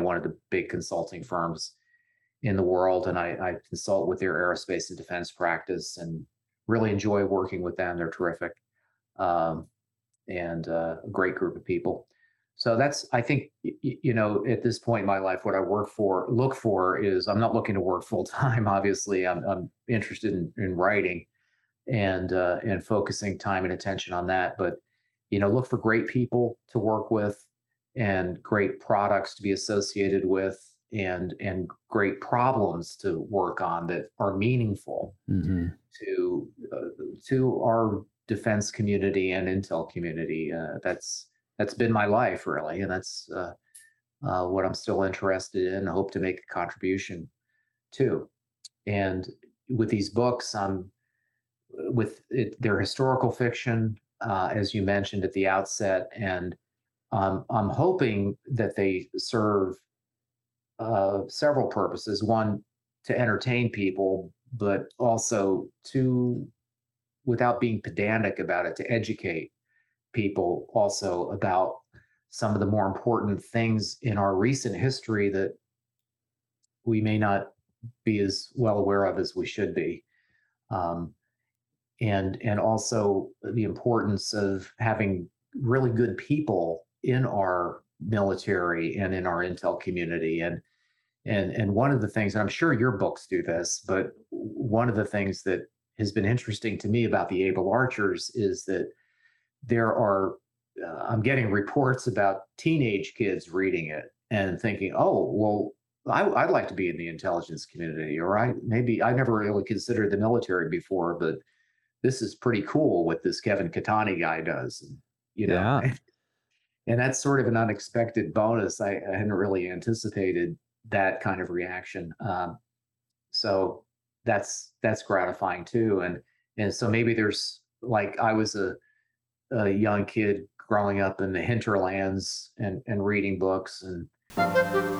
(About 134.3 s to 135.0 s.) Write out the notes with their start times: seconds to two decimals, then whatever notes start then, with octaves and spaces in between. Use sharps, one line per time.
134.37 G2 F3 D4 F5
134.54 C5
134.73 G4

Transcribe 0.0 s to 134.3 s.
one of the big consulting firms in the world, and I, I consult with their aerospace and defense practice, and really enjoy working with them. They're terrific, um, and uh, a great group of people. So that's I think you know at this point in my life, what I work for look for is I'm not looking to work full time. Obviously, I'm I'm interested in, in writing and uh, and focusing time and attention on that. But you know, look for great people to work with and great products to be associated with and and great problems to work on that are meaningful Mhm. to uh, to our defense community and intel community. Uh, that's that's been my life really, and that's uh, uh, what I'm still interested in. Hope to make a contribution to. and with these books, I'm with it, their historical fiction, uh, as you mentioned at the outset, and um, I'm hoping that they serve uh, several purposes. One, to entertain people, but also to, without being pedantic about it, to educate people also about some of the more important things in our recent history that we may not be as well aware of as we should be. Um, and and also the importance of having really good people in our military and in our intel community and and and one of the things and i'm sure your books do this but one of the things that has been interesting to me about the able archers is that there are uh, i'm getting reports about teenage kids reading it and thinking oh well I, would like to be in the intelligence community or i maybe i never really considered the military before but this is pretty cool what this kevin Catani guy does you know yeah. and that's sort of an unexpected bonus I, I hadn't really anticipated that kind of reaction. Um, so that's that's gratifying too. And and so maybe there's like I was a a young kid growing up in the hinterlands and and reading books and